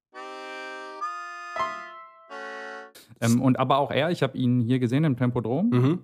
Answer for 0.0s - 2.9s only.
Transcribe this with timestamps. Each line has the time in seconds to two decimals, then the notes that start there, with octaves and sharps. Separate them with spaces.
0.14 C4 D#4 G4
1.01 F4 D#6
1.56 E5 C6
2.31 A3 C#4 F#4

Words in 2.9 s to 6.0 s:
Ähm, und aber auch er, ich habe ihn hier gesehen im Tempodrom Mhm.